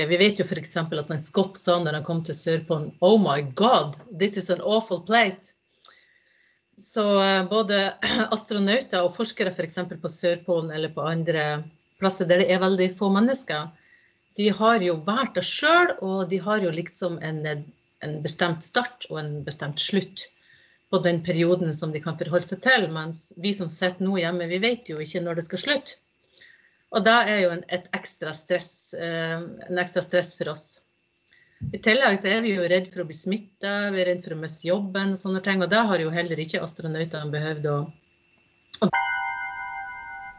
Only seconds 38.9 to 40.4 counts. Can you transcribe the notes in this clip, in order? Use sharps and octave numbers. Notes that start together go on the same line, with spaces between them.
G5 A#5 B5 F#6 G6 C7